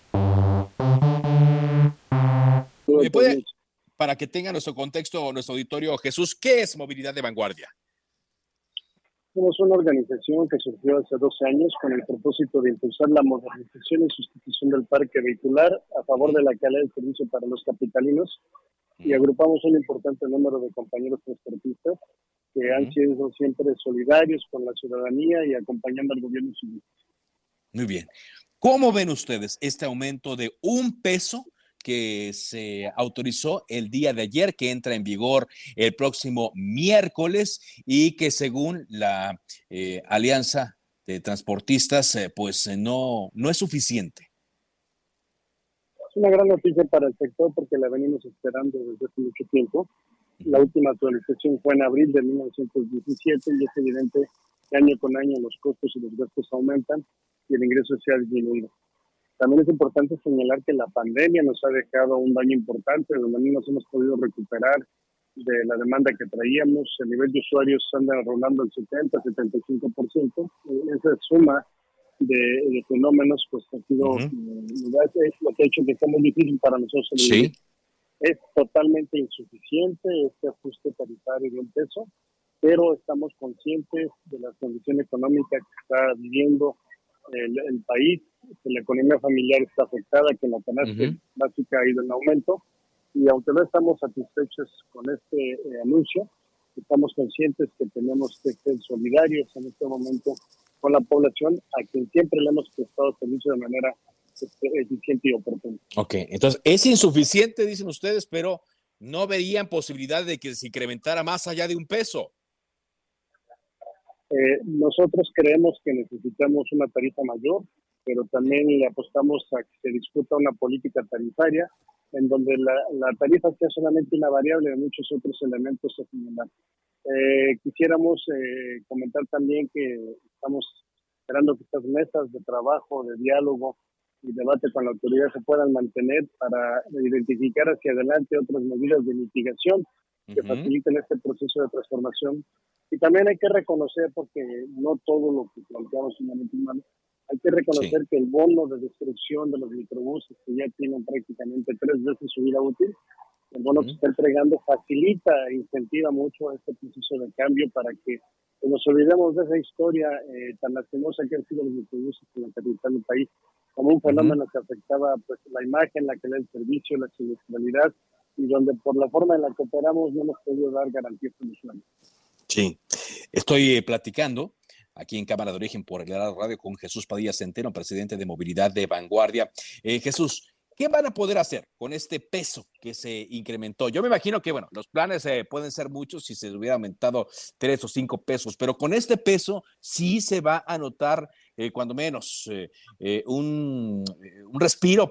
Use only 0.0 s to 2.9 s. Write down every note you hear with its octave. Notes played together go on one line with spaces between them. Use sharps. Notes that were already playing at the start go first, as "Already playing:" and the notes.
G2
C3
D3
D3
C3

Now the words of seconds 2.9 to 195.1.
¿Me puede, para que tenga nuestro contexto, nuestro auditorio, Jesús, ¿qué es Movilidad de Vanguardia? Somos una organización que surgió hace 12 años con el propósito de impulsar la modernización y sustitución del parque vehicular a favor de la calidad del servicio para los capitalinos y agrupamos un importante número de compañeros transportistas que han sido siempre solidarios con la ciudadanía y acompañando al gobierno civil. Muy bien. ¿Cómo ven ustedes este aumento de un peso que se autorizó el día de ayer, que entra en vigor el próximo miércoles y que según la eh, Alianza de Transportistas, eh, pues eh, no, no es suficiente. Es una gran noticia para el sector porque la venimos esperando desde hace mucho tiempo. La última actualización fue en abril de 1917 y es evidente que año con año los costos y los gastos aumentan y el ingreso se ha disminuido. También es importante señalar que la pandemia nos ha dejado un daño importante, donde no nos hemos podido recuperar de la demanda que traíamos. El nivel de usuarios anda rondando el 70-75%. Esa suma de, fenómenos pues ha sido es lo que ha hecho que sea muy difícil para nosotros. Sí. Es totalmente insuficiente este ajuste tarifario de un peso, pero estamos conscientes de la condición económica que está viviendo el, país, que la economía familiar está afectada, que la canasta básica ha ido en aumento y aunque no estamos satisfechos con este eh, anuncio, estamos conscientes que tenemos que ser solidarios en este momento con la población a quien siempre le hemos prestado servicio de manera este, eficiente y oportuna. Ok, entonces es insuficiente, dicen ustedes, pero no veían posibilidad de que se incrementara más allá de un peso. Eh, nosotros creemos que necesitamos una tarifa mayor, pero también le apostamos a que se discuta una política tarifaria en donde la, tarifa sea solamente una variable de muchos otros elementos a. Eh, quisiéramos eh, comentar también que estamos esperando que estas mesas de trabajo, de diálogo y debate con la autoridad se puedan mantener para identificar hacia adelante otras medidas de mitigación que faciliten este proceso de transformación Y también hay que reconocer, porque no todo lo que planteamos es humano, hay que reconocer que el bono de destrucción de los microbuses, que ya tienen prácticamente tres veces su vida útil, el bono que está entregando facilita e incentiva mucho este proceso de cambio para que nos olvidemos de esa historia eh, tan lastimosa que han sido los microbuses en la capital del país, como un fenómeno que afectaba pues la imagen, la calidad del servicio, la siniestralidad, y donde por la forma en la que operamos no hemos podido dar garantías usuario. Sí, estoy eh, platicando aquí en Cámara de Origen por el Radio con Jesús Padilla Centeno, presidente de Movilidad de Vanguardia. Eh, Jesús, ¿qué van a poder hacer con este peso que se incrementó? Yo me imagino que, bueno, los planes eh, pueden ser muchos si se hubiera aumentado tres o cinco pesos, pero con este peso sí se va a notar, cuando menos, un, un respiro